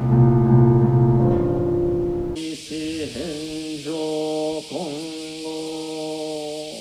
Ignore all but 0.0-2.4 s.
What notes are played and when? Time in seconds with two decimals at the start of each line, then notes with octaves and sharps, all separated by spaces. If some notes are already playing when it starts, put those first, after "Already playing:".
Already playing: C2 A#2 A3
0.11 C2 A#2 A3
0.46 C2 A#2 A3
0.82 C2 A#2 A3
1.19 A1 G2 F3
1.56 F3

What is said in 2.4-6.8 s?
師返上今後